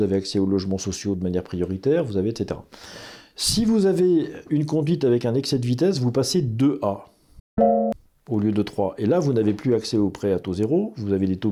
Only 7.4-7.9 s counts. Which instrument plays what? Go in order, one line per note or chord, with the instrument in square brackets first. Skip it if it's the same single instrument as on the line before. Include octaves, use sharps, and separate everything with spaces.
[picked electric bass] A3 [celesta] A#4 C#5 F5